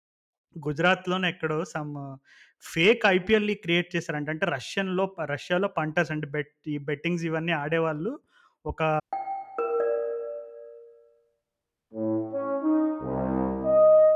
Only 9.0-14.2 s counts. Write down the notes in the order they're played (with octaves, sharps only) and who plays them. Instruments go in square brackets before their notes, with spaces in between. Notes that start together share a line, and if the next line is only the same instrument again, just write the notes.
[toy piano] G5
A#4
D5
[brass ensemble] A2
C#4
D#4
C2
D#5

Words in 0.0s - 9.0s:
గుజరాత్‌లోనో ఎక్కడో some fake IPL league create చేశారంట. అంటే రష్యన్‌లో రష్యాలో పంటర్స్ అంటే బెట్ ఈ బెట్టింగ్స్ ఇవన్నీ ఆడేవాళ్ళు ఒక